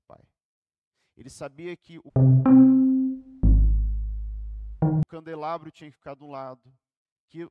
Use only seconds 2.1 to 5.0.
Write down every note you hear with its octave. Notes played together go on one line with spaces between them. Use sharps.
C3
C4
G#1
D#3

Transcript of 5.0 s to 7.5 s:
candelabro tinha que ficar de um lado, que